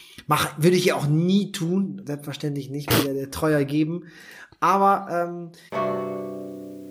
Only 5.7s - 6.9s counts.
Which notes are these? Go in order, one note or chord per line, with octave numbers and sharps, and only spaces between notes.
G2 C3 D4 F#4